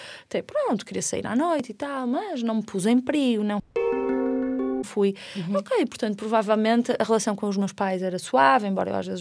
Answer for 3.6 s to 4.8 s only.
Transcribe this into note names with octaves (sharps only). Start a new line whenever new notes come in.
G4 A#4
C4
C4
C4
C4
G4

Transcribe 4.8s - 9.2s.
fui. Ok, portanto, provavelmente a relação com os meus pais era suave, embora eu às vezes